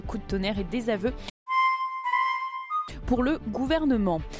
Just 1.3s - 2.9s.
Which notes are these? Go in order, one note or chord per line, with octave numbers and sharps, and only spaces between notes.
C6
B5
C6
D#6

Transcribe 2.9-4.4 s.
pour le gouvernement.